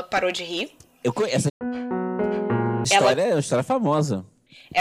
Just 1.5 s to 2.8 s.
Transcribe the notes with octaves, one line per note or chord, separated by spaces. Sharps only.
B3
F#3
G#3
A#2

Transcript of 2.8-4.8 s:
história é uma história famosa. É